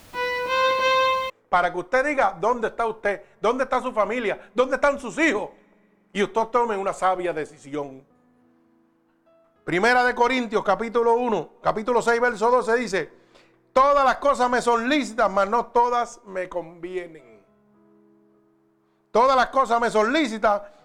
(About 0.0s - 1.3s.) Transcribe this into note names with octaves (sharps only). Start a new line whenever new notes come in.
B4
C5
C5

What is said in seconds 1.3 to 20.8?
para que usted diga dónde está usted, dónde está su familia, dónde están sus hijos. Y usted tome una sabia decisión. Primera de Corintios, capítulo 1, capítulo 6, verso 12 dice, todas las cosas me son lícitas, mas no todas me convienen. Todas las cosas me son lícitas,